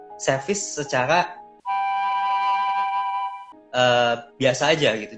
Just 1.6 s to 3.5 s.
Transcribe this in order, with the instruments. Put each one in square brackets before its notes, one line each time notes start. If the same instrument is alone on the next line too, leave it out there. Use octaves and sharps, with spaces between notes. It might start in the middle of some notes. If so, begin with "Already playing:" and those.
[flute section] G5 B5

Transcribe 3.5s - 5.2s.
uh, biasa aja gitu.